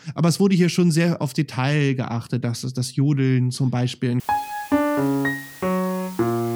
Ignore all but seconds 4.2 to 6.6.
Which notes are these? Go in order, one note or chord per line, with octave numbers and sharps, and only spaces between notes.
G#5
D4
C#3
A#6
F#3
A#2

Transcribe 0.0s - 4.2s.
Aber es wurde hier schon sehr auf Detail geachtet, dass das Jodeln zum Beispiel in